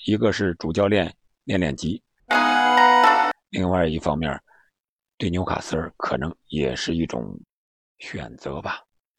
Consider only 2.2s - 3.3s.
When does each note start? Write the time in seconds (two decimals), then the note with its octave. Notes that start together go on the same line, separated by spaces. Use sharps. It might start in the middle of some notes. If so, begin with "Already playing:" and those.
2.31 G#3 B3 D#4 G#4 B4 F5 F#5
2.77 A#5
3.03 D4 F#4 A4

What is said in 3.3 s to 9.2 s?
另外一方面对纽卡斯尔可能也是一种选择吧，